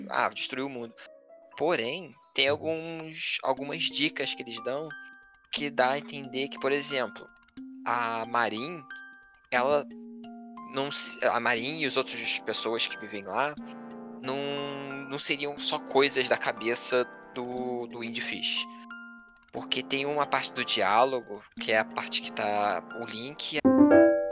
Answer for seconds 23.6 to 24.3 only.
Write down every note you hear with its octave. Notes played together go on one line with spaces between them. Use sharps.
C4
D4
E4 B4 D5 G5